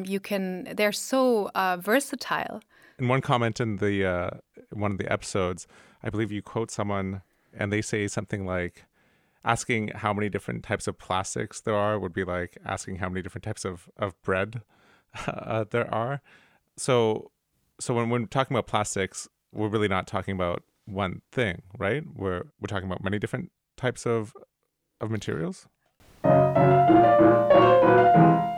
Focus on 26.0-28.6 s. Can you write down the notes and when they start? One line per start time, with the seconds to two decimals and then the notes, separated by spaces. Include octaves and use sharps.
26.24 F#2 C#3 F#3 D#5
26.55 F#2 C#3 F#3 E5
26.71 F5
26.87 A#2 F3 G#3 F5
27.03 D5
27.18 A#2 F3 G#3
27.50 A#2 F#3 C#5
27.62 C5
27.82 A#2 F#3 B4
27.98 F5
28.14 F2 C3 E3 G#3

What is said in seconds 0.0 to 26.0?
You can. They're so uh, versatile. In one comment in the uh, one of the episodes, I believe you quote someone, and they say something like, asking how many different types of plastics there are would be like asking how many different types of, of bread uh, there are. So, so when we're talking about plastics, we're really not talking about one thing, right? We're we're talking about many different types of of materials.